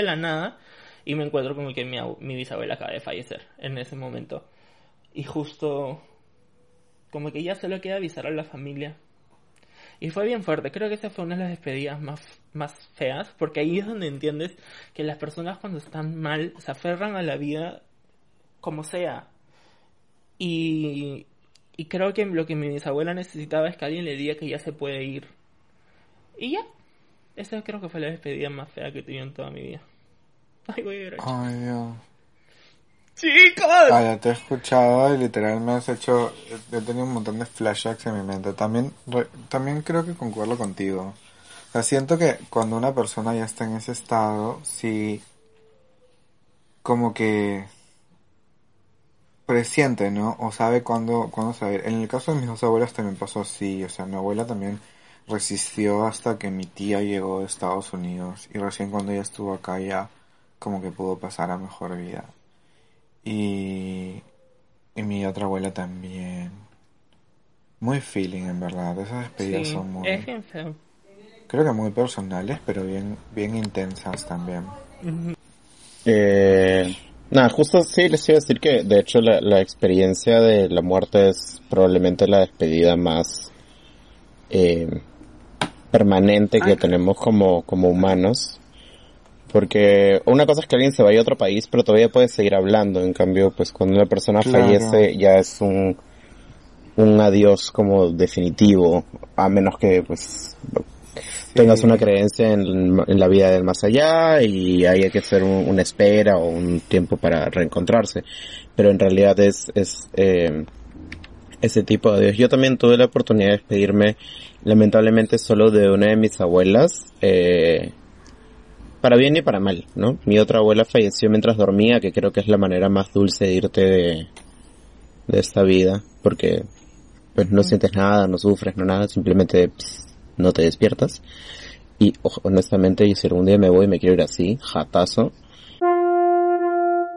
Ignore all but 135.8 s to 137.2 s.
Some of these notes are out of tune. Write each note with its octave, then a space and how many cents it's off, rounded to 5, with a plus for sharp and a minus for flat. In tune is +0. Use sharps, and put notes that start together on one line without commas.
F4 +5
F4 -5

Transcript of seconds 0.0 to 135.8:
la nada y me encuentro como que mi, mi bisabuela acaba de fallecer en ese momento. Y justo, como que ya solo queda avisar a la familia. Y fue bien fuerte, creo que esa fue una de las despedidas más, más feas, porque ahí es donde entiendes que las personas cuando están mal se aferran a la vida como sea. Y, y creo que lo que mi bisabuela necesitaba es que alguien le diga que ya se puede ir. Y ya. Esa creo que fue la despedida más fea que he tenido en toda mi vida. Ay, voy a llorar. Ay, Dios. ¡Chicos! Ya te he escuchado y literal me has hecho... He tenido un montón de flashbacks en mi mente. También, re- también creo que concuerdo contigo. O sea, siento que cuando una persona ya está en ese estado, sí... Como que... Presiente, ¿no? O sabe cuándo, cuándo saber. En el caso de mis dos abuelas también pasó así. O sea, mi abuela también resistió hasta que mi tía llegó de Estados Unidos. Y recién cuando ella estuvo acá ya como que pudo pasar a mejor vida. Y, y mi otra abuela también. Muy feeling, en verdad. Esas despedidas Sí, son muy... es. Creo que muy personales, pero bien, bien intensas también. Eh, nada, justo sí les iba a decir que de hecho la, la experiencia de la muerte es probablemente la despedida más eh, permanente que tenemos como, como humanos. Porque una cosa es que alguien se vaya a otro país, pero todavía puede seguir hablando. En cambio, pues cuando una persona Claro. fallece ya es un, un adiós como definitivo, a menos que pues tengas una creencia en, en la vida del más allá y haya que hacer un- una espera o un tiempo para reencontrarse. Pero en realidad es, es eh, ese tipo de adiós. Yo también tuve la oportunidad de despedirme, lamentablemente solo de una de mis abuelas, eh, para bien y para mal, ¿no? Mi otra abuela falleció mientras dormía, que creo que es la manera más dulce de irte de, de esta vida, porque pues no sientes nada, no sufres, no nada, simplemente pss, no te despiertas. Y honestamente, si algún día me voy me quiero ir así, jatazo.